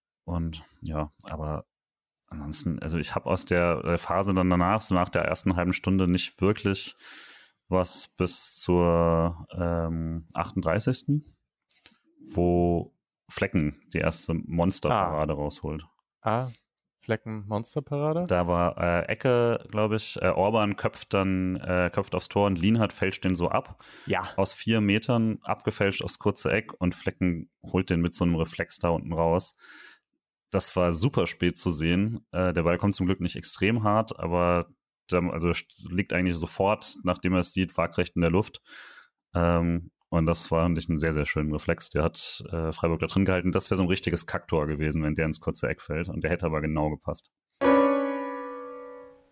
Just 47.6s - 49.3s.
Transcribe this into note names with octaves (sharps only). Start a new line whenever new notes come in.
C#4 D4 B4 C#5